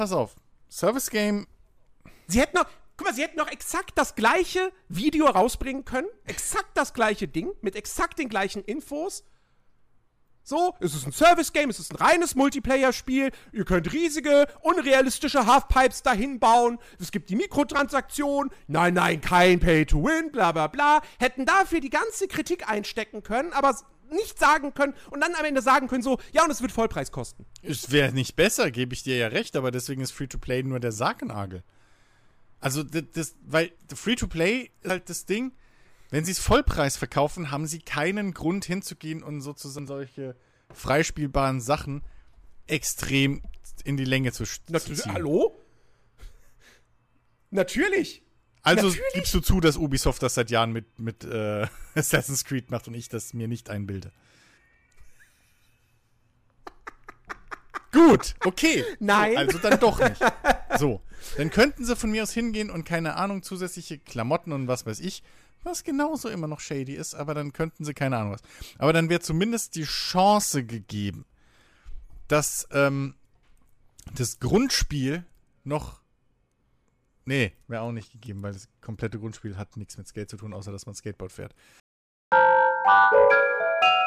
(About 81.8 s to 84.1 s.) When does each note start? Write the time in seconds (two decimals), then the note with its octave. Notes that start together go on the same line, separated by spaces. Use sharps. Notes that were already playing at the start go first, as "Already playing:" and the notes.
82.32 C5 A5 A#5 F6 G6
82.85 G5 A5 B5 D6 F#6
83.12 A4 B4 C#5 D5 B5
83.30 F6 G#6 D7
83.60 E5
83.82 F#5 E6 D#7 F7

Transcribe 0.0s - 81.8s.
Pass auf. Service-Game. Sie hätten noch, guck mal, sie hätten noch exakt das gleiche Video rausbringen können. Exakt das gleiche Ding. Mit exakt den gleichen Infos. So, es ist ein Service-Game, es ist ein reines Multiplayer-Spiel. Ihr könnt riesige, unrealistische Halfpipes dahin bauen. Es gibt die Mikrotransaktion. Nein, nein, kein Pay-to-Win, bla bla bla. Hätten dafür die ganze Kritik einstecken können, aber nicht sagen können und dann am Ende sagen können so, ja, und es wird Vollpreis kosten. Es wäre nicht besser, gebe ich dir ja recht, aber deswegen ist Free-to-Play nur der Sargnagel. Also, das, das weil Free-to-Play ist halt das Ding, wenn sie es Vollpreis verkaufen, haben sie keinen Grund hinzugehen und sozusagen solche freispielbaren Sachen extrem in die Länge zu, Natürlich, zu ziehen. Hallo? Natürlich. Also Natürlich. gibst du zu, dass Ubisoft das seit Jahren mit, mit äh, Assassin's Creed macht und ich das mir nicht einbilde. Gut, okay. Nein. So, also dann doch nicht. So, dann könnten sie von mir aus hingehen und keine Ahnung, zusätzliche Klamotten und was weiß ich was genauso immer noch shady ist, aber dann könnten sie keine Ahnung was. Aber dann wäre zumindest die Chance gegeben, dass ähm, das Grundspiel noch Nee, wäre auch nicht gegeben, weil das komplette Grundspiel hat nichts mit Skate zu tun, außer dass man Skateboard fährt.